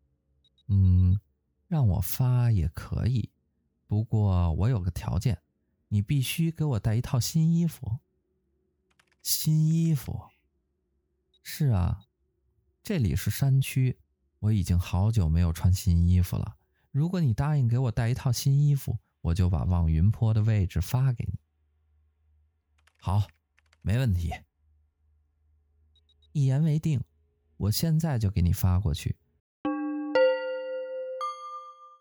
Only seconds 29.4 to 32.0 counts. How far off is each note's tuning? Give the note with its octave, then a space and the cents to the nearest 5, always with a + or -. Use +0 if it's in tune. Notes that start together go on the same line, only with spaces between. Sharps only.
D4 +25
C5 -15
D6 +30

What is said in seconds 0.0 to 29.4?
嗯，让我发也可以，不过我有个条件，你必须给我带一套新衣服。新衣服，是啊，这里是山区，我已经好久没有穿新衣服了。如果你答应给我带一套新衣服，我就把望云坡的位置发给你。好，没问题，一言为定。我现在就给你发过去。